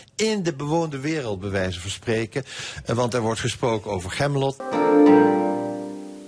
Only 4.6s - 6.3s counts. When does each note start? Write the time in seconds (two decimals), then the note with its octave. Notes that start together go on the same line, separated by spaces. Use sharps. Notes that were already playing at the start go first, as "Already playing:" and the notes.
Already playing: C4 G4 C5
4.71 F3 A#3 D4 A4
5.06 A#2 G3 A#3